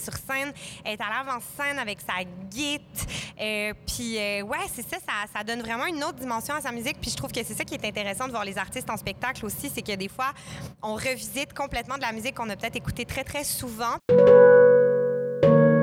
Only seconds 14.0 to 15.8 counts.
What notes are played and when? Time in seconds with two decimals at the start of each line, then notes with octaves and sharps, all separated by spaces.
14.09 C#3 F#3 A#3 B4
14.18 C#5
14.27 G#4 B4
15.43 D#3 F#3 A#3 A#4 C#5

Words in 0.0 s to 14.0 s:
sur scène. Elle est à l'avant-scène avec sa guite. Puis, ouais, c'est ça, ça, ça donne vraiment une autre dimension à sa musique. Puis, je trouve que c'est ça qui est intéressant de voir les artistes en spectacle aussi, c'est que des fois, on revisite complètement de la musique qu'on a peut-être écouté très, très souvent.